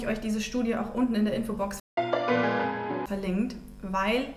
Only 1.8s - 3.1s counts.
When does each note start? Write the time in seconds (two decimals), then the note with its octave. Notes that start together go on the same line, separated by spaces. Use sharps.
1.97 B1 F4 F5
2.13 D4 D5
2.28 A#2 F3 B3 B4
2.43 G#3 G#4
2.59 F2
2.89 D3 F#3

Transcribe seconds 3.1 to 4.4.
verlinkt, weil